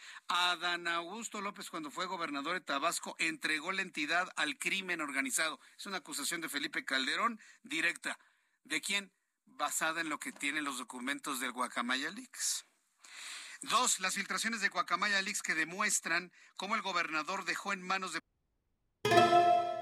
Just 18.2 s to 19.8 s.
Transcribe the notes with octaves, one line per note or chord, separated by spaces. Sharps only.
G#4
F4
E5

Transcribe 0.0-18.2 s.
Adán Augusto López, cuando fue gobernador de Tabasco, entregó la entidad al crimen organizado. Es una acusación de Felipe Calderón directa. ¿De quién? Basada en lo que tienen los documentos del Guacamaya Leaks. Dos, las filtraciones de Guacamaya Leaks que demuestran cómo el gobernador dejó en manos de